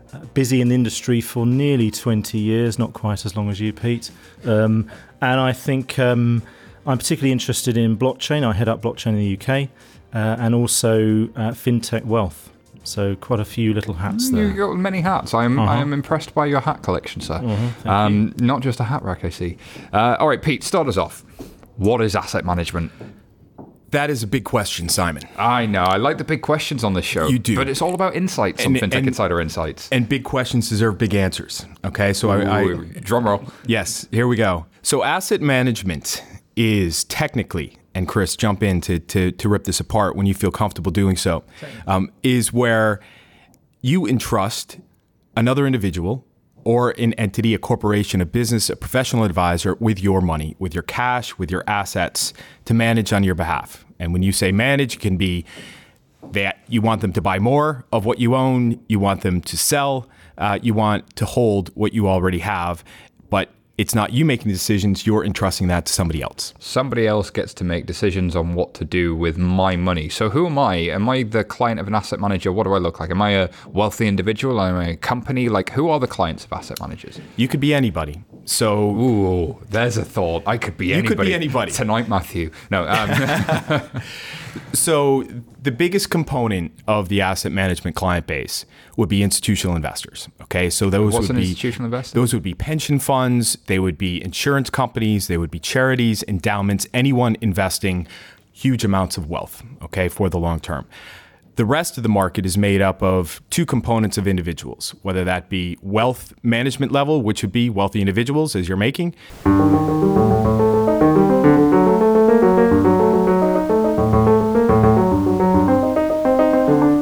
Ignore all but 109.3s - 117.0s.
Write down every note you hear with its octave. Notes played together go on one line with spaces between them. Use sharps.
G2
D#3
D#3
D#3
G3
A2
A2
A2
A3
A3
D#4
D#3
G3
C4
D3
D3
F#3
A3
A3
A3
A#3
F#3
A#3
G2
F#3
A3
F#3
F#3
D#4
D#4
A3
D#4
A2
A2
A3
A3
A#3
A2
A2
F#3
G2
F#3
F#3
G2
C4
D#4
D#4
D#4
C4
D#4
C4
D3
D4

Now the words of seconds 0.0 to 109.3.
Busy in the industry for nearly 20 years, not quite as long as you, Pete. Um, and I think um, I'm particularly interested in blockchain. I head up blockchain in the UK uh, and also uh, fintech wealth. So quite a few little hats there. You've got many hats. I am, Uh-huh. I am impressed by your hat collection, sir. thank um, not just a hat rack, I see. Uh, all right, Pete, start us off. What is asset management? That is a big question, Simon. I know. I like the big questions on this show. You do. But it's all about insights on And- FinTech and- Insider Insights. And big questions deserve big answers. Okay, so I, I drum roll. Yes, here we go. So asset management is technically, and Chris, jump in to, to, to rip this apart when you feel comfortable doing so, um, is where you entrust another individual or an entity, a corporation, a business, a professional advisor with your money, with your cash, with your assets to manage on your behalf. And when you say manage, it can be that you want them to buy more of what you own, you want them to sell, uh, you want to hold what you already have, but it's not you making the decisions, you're entrusting that to somebody else. Somebody else gets to make decisions on what to do with my money. So who am I? Am I the client of an asset manager? What do I look like? Am I a wealthy individual? Am I a company? Like, who are the clients of asset managers? You could be anybody. So Ooh, there's a thought. I could be You anybody. could be anybody. Tonight, Matthew. No, um, So the biggest component of the asset management client base would be institutional investors. Okay, so those What's would an be institutional investor? Those would be pension funds. They would be insurance companies. They would be charities, endowments, anyone investing huge amounts of wealth. Okay, for the long term. The rest of the market is made up of two components of individuals, whether that be wealth management level, which would be wealthy individuals, as you're making,